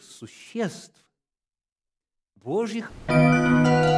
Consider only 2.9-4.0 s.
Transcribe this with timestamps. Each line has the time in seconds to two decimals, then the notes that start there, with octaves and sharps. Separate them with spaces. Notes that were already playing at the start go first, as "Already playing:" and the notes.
3.09 D#3 B3 F4 D#6 D7
3.32 F#6
3.46 D#3 B3
3.64 B4 F#5 F6
3.83 F5 F#5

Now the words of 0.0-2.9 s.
существ, Божьих